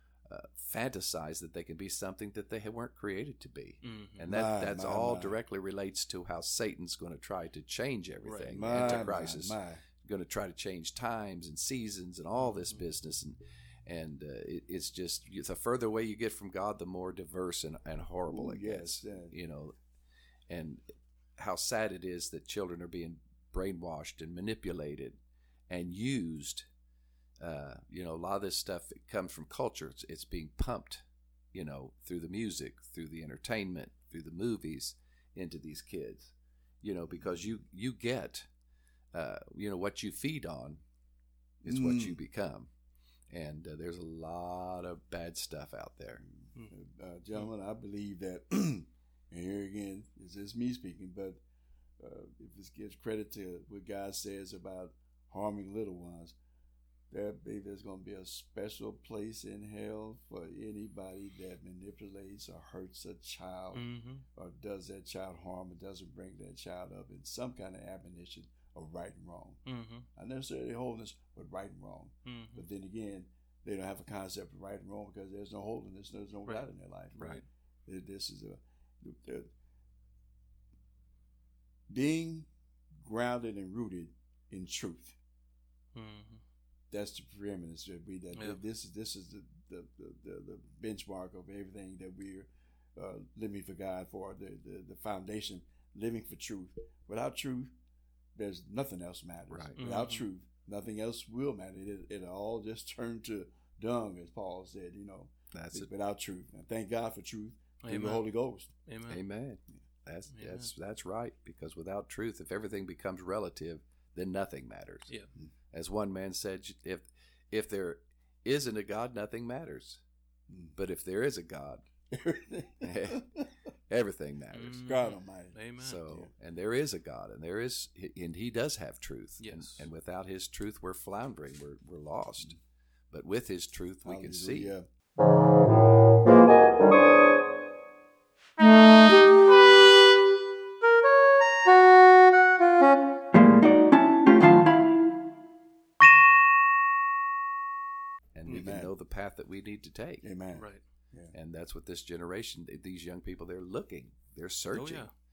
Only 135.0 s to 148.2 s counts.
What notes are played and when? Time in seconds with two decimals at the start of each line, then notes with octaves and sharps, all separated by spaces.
135.18 G#2 C#3 E3
135.65 F#2 A2
136.26 E3 F3 G#3 A#3
136.47 C2 A#3 F#4 D#5 G#5
136.78 F#2 D3 D#3 G3
136.92 E2 D4 C5 C#5 C#6 D#6
138.60 A3 D#4
139.11 G4
139.50 B4
140.83 A#4
141.04 C#5
141.41 A#5
141.67 F#4
142.33 F#5
142.60 F4
142.81 C#4
143.34 A2 G3 G#3 A#3
143.63 D#4 F#4 D5
143.92 C#4 E4 A5
144.26 A3 C#4 F4 G4
144.40 F#2 A2 D#3 F4 F5 A5
144.66 E4 F5 B5
146.00 C#6 A#6 D#7 E7